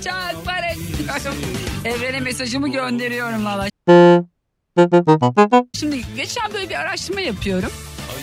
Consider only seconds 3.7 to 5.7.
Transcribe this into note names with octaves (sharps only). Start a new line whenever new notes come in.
F3
F3
F3
D#3
B2
G#3
B3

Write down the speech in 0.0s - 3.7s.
Çok para istiyorum. Evrene mesajımı gönderiyorum valla.